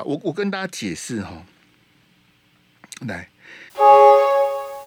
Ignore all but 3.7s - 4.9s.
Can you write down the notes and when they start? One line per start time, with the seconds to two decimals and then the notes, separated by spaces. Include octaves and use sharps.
3.78 G#4 C#5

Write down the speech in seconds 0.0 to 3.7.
我我跟大家解释哈，来，